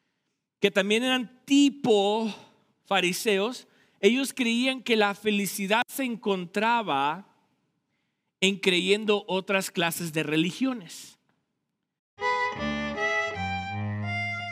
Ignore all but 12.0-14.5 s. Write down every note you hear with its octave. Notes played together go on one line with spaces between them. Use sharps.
G#4 B4
D2 D4
G#4 E5
F#2 G5
G#2
F5